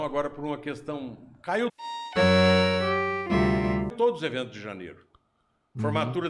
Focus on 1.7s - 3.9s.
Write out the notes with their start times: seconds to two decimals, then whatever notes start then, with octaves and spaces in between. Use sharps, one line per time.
1.81 A#5
2.15 F#2 A#4 C#5 F#5 E6
2.84 G4
3.30 D2 C3 G3 F4 E5